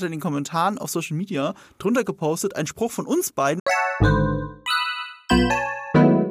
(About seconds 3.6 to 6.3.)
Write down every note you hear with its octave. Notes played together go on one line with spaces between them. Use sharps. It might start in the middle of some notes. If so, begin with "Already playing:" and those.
C#5 E5 F#5 A5
G#1 G#2 D3 B4 C5
B5 D#6 E6 F#6
B1 B3 F4 B5 G6 E7
C#5 G#5 A5
D#3 F#3 G#3 A3 B3 E4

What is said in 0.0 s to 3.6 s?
in den Kommentaren auf Social Media drunter gepostet, ein Spruch von uns beiden